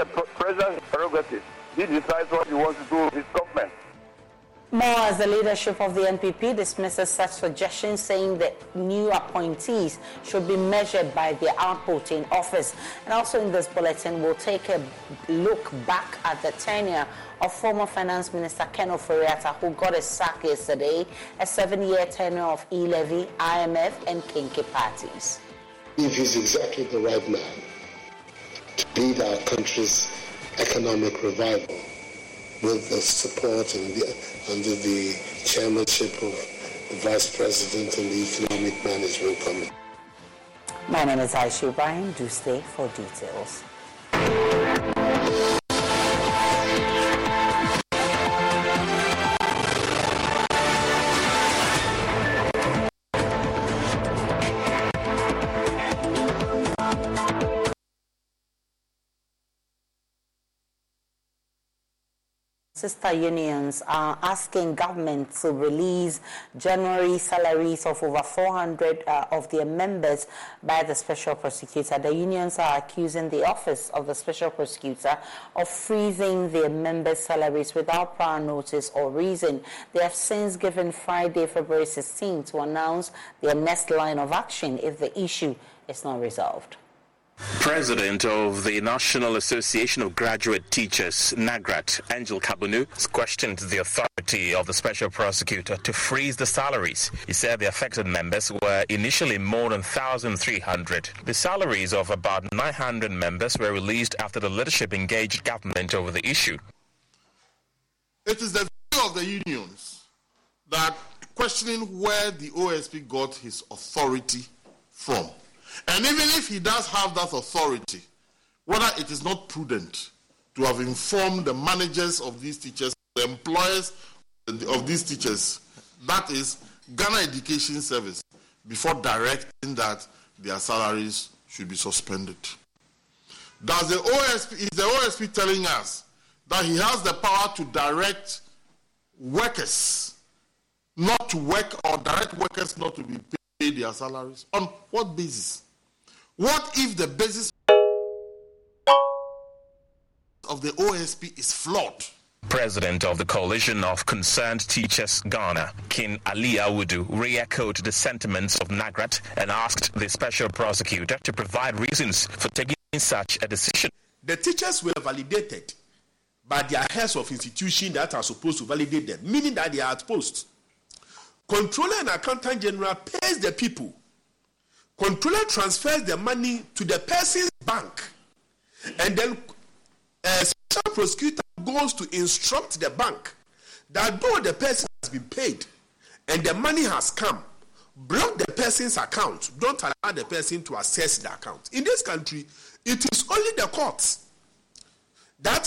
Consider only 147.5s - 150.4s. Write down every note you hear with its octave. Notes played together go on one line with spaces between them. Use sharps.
G#4 B4 D#5 G#5
C#5 G#5 B5 C#6 G7